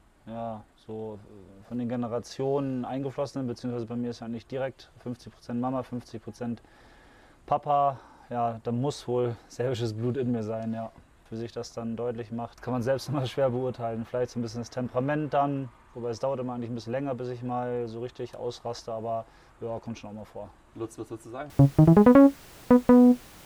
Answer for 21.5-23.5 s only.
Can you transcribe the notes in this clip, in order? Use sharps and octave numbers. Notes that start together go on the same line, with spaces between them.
C#3
D#3
E3
G#3
B3
C#4
B3
B3